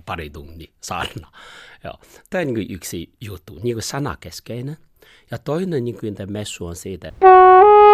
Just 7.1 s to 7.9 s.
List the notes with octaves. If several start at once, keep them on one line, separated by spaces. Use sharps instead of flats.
F#4
G#4